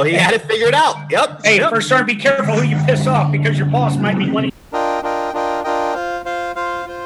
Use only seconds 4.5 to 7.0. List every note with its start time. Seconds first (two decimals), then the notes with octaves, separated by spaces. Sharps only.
4.73 D4 F4 A#4 D#5 G5
5.03 D4 F4 A#4 D#5 G5
5.33 D4 F4 A#4 D#5 G5
5.64 D4 F4 A#4 D#5 G5
5.94 F4 C5 F5
6.25 F4 C5 F5
6.56 F4 C5 F5
6.86 F4 C5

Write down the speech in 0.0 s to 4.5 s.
He had it figured out. Yep. Hey, yep. first start, be careful who you piss off because your boss might be one of